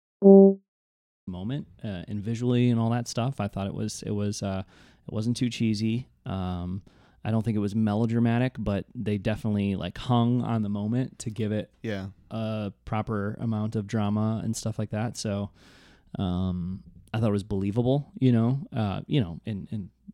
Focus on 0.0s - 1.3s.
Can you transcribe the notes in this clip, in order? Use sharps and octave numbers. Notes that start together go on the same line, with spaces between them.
G3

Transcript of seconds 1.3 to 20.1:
moment uh, and visually and all that stuff. I thought it was it was uh, it wasn't too cheesy. Um, I don't think it was melodramatic, but they definitely like hung on the moment to give it yeah a proper amount of drama and stuff like that. So um, I thought it was believable. You know, uh, you know, in in